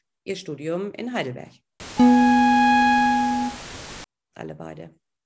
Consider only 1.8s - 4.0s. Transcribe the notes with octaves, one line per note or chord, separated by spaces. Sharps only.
B3 G#5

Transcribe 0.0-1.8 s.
ihr Studium in Heidelberg.